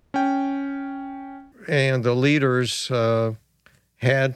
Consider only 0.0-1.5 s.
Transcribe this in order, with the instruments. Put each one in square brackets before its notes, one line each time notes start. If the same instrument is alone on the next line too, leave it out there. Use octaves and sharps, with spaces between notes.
[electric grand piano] C#4 G5